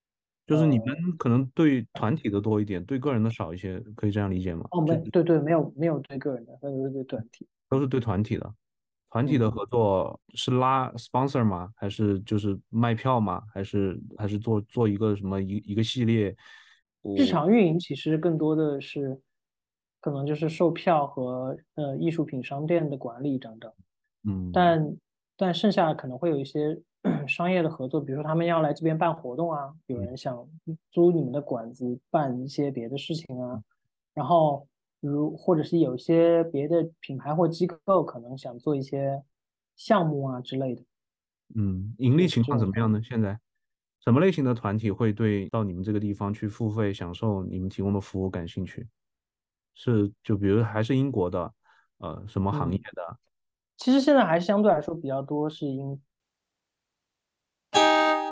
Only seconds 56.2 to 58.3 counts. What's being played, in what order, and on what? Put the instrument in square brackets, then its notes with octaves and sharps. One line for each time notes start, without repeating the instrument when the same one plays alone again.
[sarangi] D#4 [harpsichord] G4 G#5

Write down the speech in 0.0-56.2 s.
就是你们可能对团体的多一点，对个人的少一些，可以这样理解吗？哦，没对对，没有没有对个人的，都是对团体，都是对团体的。团体的合作是拉 sponsor 吗？还是就是卖票吗？还是还是做做一个什么一一个系列？日常运营其实更多的是可能就是售票和呃艺术品商店的管理等等。嗯，但但剩下可能会有一些商业的合作，比如说他们要来这边办活动啊，有人想租你们的馆子办一些别的事情啊，然后。如或者是有些别的品牌或机构可能想做一些项目啊之类的，嗯，盈利情况怎么样呢？现在什么类型的团体会对到你们这个地方去付费享受你们提供的服务感兴趣？是就比如还是英国的，呃，什么行业的？其实现在还是相对来说比较多是英，